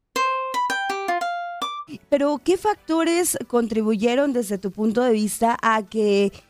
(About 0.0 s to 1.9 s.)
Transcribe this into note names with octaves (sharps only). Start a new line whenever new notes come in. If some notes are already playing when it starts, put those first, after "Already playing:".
C5
B5
G5
G4
F4
F5
D6